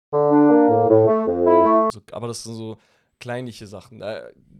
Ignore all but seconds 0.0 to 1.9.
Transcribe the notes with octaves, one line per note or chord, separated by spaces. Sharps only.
D3
D4
A#3
A2
A2
A3
F2
E4
A3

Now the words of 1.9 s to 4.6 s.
So, aber das sind so kleinliche Sachen. Äh,